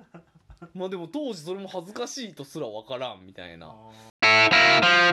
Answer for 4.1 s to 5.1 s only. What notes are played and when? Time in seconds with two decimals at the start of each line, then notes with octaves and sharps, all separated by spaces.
4.23 E4 A4
4.52 A#3 E4
4.83 F3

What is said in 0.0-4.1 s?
まあでも当時それも恥ずかしいとすら分からんみたいな